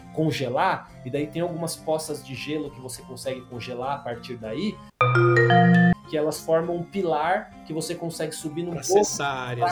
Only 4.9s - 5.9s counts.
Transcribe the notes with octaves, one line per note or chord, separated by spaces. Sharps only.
B2
F4
A#4
F3
A6